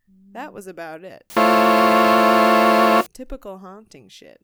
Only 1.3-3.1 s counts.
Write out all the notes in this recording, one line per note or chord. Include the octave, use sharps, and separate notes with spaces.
A3 E4 F4 C5 C#5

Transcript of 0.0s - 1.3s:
That was about it.